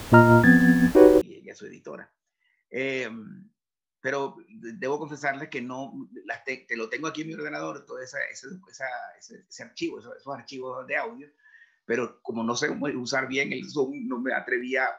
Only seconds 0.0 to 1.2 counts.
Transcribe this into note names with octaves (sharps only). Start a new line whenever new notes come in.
A#2 A#3 F4 D#5 A#5 F6
F3 B3 C4 G#6 A6
D#4 F#4 G4 B4 C#5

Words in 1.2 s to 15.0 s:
y ella su editora. Eh, pero debo confesarles que no, las te, lo tengo aquí en mi ordenador, todo esa, ese, ese, archivo, esos, archivos de audio, pero como no sé usar bien el Zoom, no me atrevía